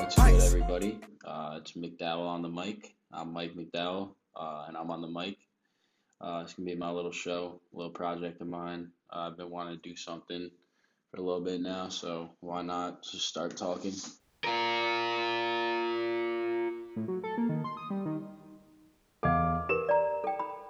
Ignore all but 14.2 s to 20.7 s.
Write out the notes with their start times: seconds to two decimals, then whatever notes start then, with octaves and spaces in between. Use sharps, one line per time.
14.44 F4 A#4
16.96 A2
17.08 F#3
17.24 A4
17.38 A#3
17.49 D#3
17.64 C6
17.77 D#6
17.90 G3
18.05 D#3
19.23 E2 A4 D#5 F5 F#5 D6
19.69 G4 A#4 B4 E7
19.89 D5 A#5
20.24 A4 G5
20.39 B5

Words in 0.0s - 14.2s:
What's good, everybody? Uh, it's McDowell on the mic. I'm Mike McDowell, uh, and I'm on the mic. Uh, it's gonna be my little show, little project of mine. Uh, I've been wanting to do something for a little bit now, so why not just start talking?